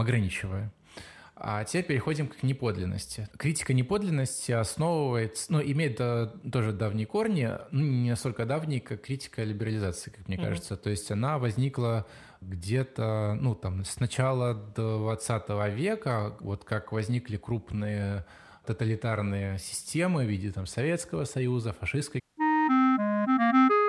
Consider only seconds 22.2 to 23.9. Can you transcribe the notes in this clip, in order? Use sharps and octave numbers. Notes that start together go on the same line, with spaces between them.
D#4
C4
G#3
C4
A#3
C4
G#4